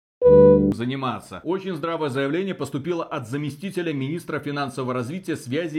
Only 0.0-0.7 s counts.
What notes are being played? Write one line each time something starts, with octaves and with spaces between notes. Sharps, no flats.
D2 D3 G3 B4